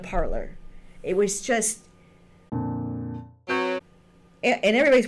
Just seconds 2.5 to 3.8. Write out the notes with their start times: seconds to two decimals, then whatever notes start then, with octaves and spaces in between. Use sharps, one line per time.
2.52 F2 A#2 D3
3.48 F#3 C4 B4 G6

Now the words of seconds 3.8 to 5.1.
and everybody's